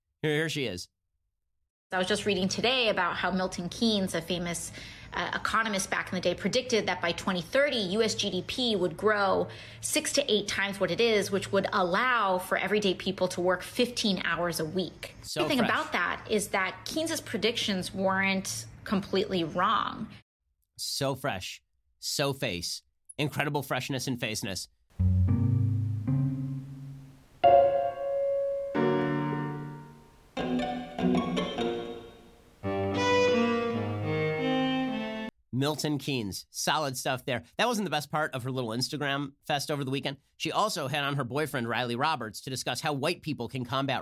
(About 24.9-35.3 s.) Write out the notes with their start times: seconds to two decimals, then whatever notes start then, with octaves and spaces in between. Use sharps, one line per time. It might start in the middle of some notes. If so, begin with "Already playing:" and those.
25.00 F#2
25.28 G#2 C3 A#3
26.08 C#3 C4
27.44 C5 C#5 F5
28.75 D3 F#3 A#3
30.37 B2 D3 C4
30.59 D5 F#5
30.99 B1 F2 B2
31.15 D#2 C#6
31.37 D4 A4 C#5 C6
31.58 A#2 A#4
32.63 G2
32.95 B4
33.31 A#3
33.74 G#2
34.05 D#3
34.41 C4
34.91 A3